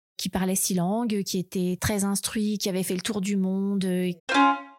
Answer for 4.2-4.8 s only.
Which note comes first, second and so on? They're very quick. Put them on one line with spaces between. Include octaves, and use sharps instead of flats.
C4 F4 C#4